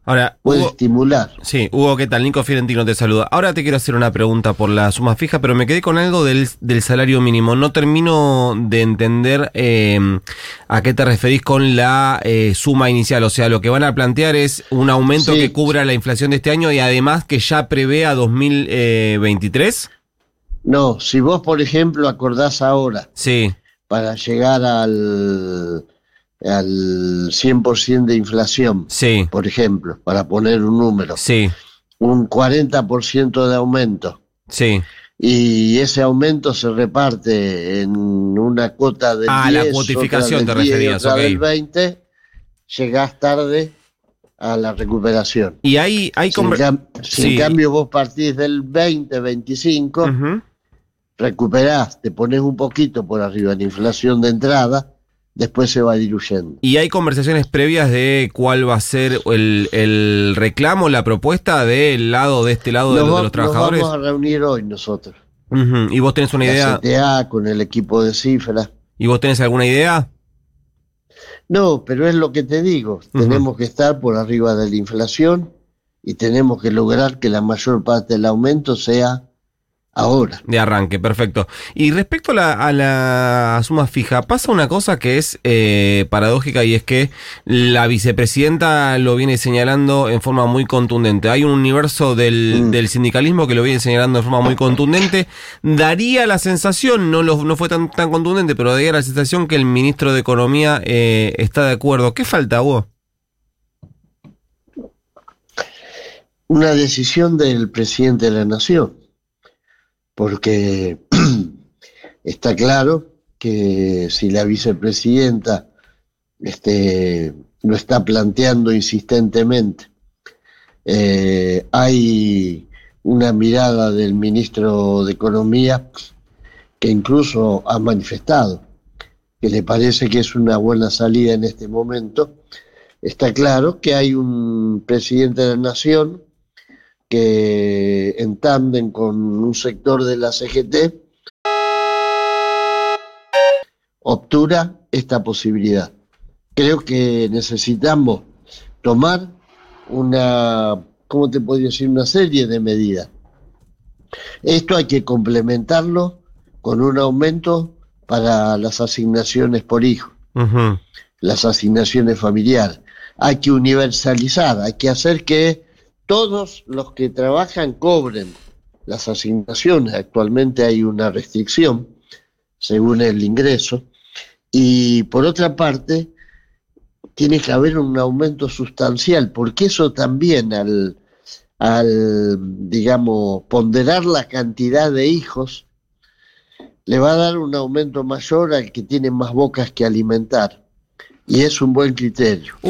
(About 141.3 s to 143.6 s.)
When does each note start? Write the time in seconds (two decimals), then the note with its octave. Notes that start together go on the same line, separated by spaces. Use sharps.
141.45 G#4 E5
143.33 C#5 G5 A#5